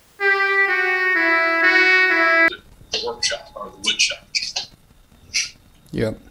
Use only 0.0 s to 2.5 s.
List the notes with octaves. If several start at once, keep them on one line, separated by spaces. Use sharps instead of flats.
G4
F#4
E4
F#4
E4